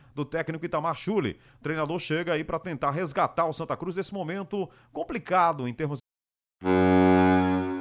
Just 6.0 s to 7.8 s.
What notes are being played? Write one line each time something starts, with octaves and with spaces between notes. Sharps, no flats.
F#2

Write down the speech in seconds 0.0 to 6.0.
do técnico Itamar Chuli. O treinador chega aí para tentar resgatar o Santa Cruz nesse momento complicado em termos